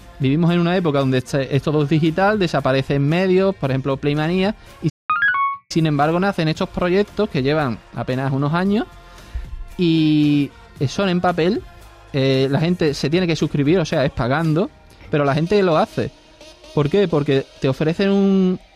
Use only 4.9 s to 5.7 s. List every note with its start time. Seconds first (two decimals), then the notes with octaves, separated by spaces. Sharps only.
5.10 D#6
5.16 F6
5.22 G#6
5.28 F#6
5.34 C#6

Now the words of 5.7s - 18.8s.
sin embargo nacen estos proyectos que llevan apenas unos años y son en papel. eh, la gente se tiene que suscribir, o sea, es pagando, pero la gente lo hace. ¿Por qué? Porque te ofrecen un,